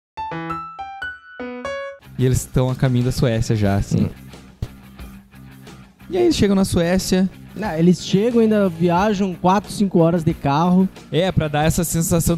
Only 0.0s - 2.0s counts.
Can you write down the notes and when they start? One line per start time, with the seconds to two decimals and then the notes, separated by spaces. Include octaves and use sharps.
0.17 A5
0.31 E3
0.50 E6
0.79 G5
1.02 F#6
1.40 B3
1.65 C#5